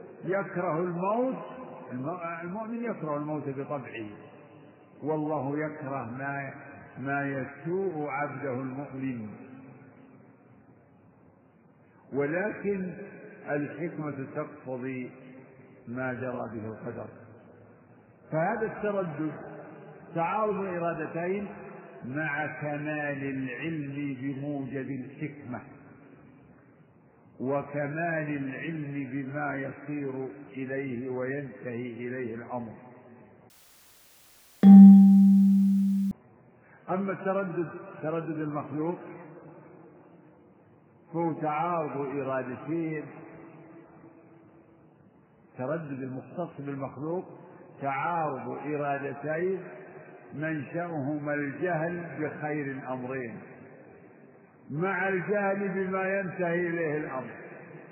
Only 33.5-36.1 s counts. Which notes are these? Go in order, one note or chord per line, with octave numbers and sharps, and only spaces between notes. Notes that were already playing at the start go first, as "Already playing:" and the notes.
G3